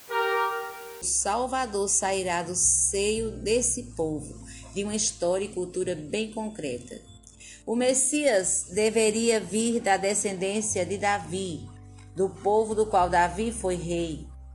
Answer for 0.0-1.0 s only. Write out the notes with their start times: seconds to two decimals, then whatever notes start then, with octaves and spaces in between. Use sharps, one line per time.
0.10 G4 A#4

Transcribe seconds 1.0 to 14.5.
Salvador sairá do seio desse povo, de uma história e cultura bem concreta. O Messias deveria vir da descendência de Davi, do povo do qual Davi foi rei.